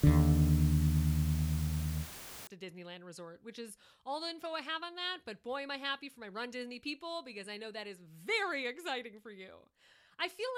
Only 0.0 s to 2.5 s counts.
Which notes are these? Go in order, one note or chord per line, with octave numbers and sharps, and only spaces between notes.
D#2 D3